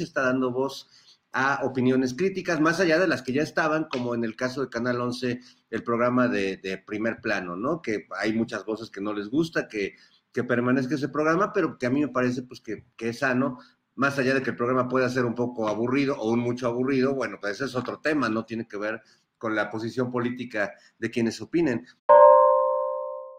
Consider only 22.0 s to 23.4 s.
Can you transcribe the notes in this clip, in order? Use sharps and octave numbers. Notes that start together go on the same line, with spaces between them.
C5 D5 A5 A#5 C6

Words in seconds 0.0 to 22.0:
está dando voz a opiniones críticas, más allá de las que ya estaban, como en el caso de Canal 11, el programa de, primer plano, ¿no? Que hay muchas voces que no les gusta que, que permanezca ese programa, pero que a mí me parece pues que, que, es sano, más allá de que el programa pueda ser un poco aburrido o un mucho aburrido, bueno, pues ese es otro tema, no tiene que ver con la posición política de quienes opinen.